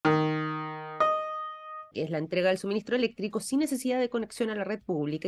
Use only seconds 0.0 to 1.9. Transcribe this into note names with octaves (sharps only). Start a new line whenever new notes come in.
D#3
D#5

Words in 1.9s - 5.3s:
que es la entrega del suministro eléctrico sin necesidad de conexión a la red pública